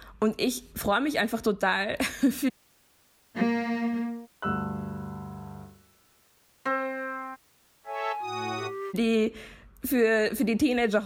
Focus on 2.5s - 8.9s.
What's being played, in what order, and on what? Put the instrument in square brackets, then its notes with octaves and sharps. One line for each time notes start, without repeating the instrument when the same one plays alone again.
[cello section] A#3
[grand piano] D2 G2 E6 F#6
[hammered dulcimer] C4
[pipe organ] A4 C#5 E5 [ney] G#5
[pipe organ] A2 F#4 D#6
[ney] G4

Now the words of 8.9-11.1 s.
die, für, für die Teenager